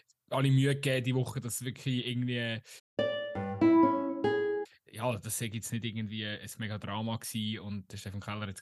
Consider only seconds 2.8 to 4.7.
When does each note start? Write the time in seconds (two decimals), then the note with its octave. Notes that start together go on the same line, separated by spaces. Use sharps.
2.99 D5
3.35 G2
3.61 E4
3.83 C#4
4.24 G#4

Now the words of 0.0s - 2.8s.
alle Mühe gegeben die Woche, dass wirklich irgendwie,